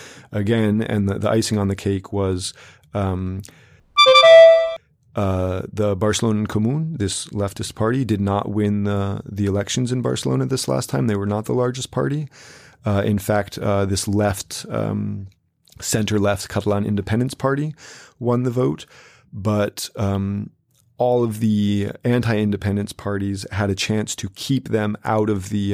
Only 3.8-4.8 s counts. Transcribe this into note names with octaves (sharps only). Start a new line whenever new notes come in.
D6
C5
D6
E5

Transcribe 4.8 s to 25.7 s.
uh, the Barcelona en Comú, this leftist party, did not win the, the elections in Barcelona this last time. They were not the largest party. Uh, in fact, uh, this left, um, center left Catalan Independence Party won the vote, but um, all of the anti independence parties had a chance to keep them out of the